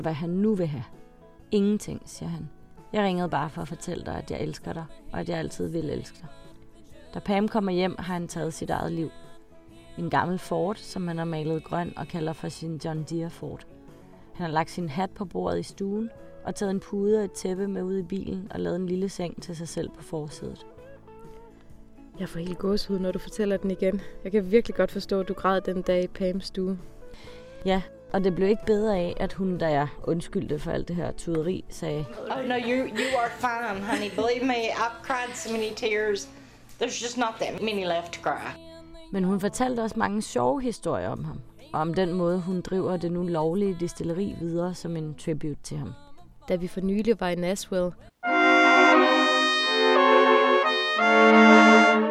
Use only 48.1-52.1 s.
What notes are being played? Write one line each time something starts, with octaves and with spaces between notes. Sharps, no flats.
C4 D#4 F#4 F5
D#5
C4 F#4 A4 C5
C#5
D#5
A3 D#4 A4 C#5 F5
F5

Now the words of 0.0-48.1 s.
hvad han nu vil have. Ingenting, siger han. Jeg ringede bare for at fortælle dig, at jeg elsker dig, og at jeg altid vil elske dig. Da Pam kommer hjem, har han taget sit eget liv. En gammel Ford, som han har malet grøn og kalder for sin John Deere Ford. Han har lagt sin hat på bordet i stuen og taget en pude og et tæppe med ud i bilen og lavet en lille seng til sig selv på forsædet. Jeg får helt gåshud, når du fortæller den igen. Jeg kan virkelig godt forstå, at du græd den dag i Pams stue. Ja, og det blev ikke bedre af, at hun, da jeg undskyldte for alt det her tuderi, sagde, Oh no, you you are fine, honey. Believe me, I've cried so many tears. There's just not that many left to cry. Men hun fortalte også mange sjove historier om ham, og om den måde, hun driver det nu lovlige distilleri videre som en tribute til ham. Da vi for nylig var i Nashville,